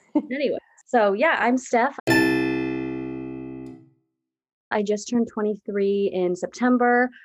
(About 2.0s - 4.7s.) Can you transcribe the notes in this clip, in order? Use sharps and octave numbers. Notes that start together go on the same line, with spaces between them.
C2 A5